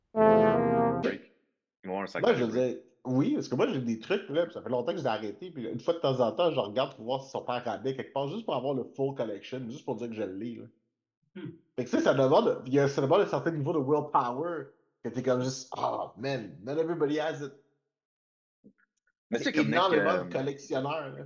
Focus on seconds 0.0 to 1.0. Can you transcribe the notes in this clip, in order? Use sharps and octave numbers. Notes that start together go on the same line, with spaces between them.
E2 C3 F3 A3
A#3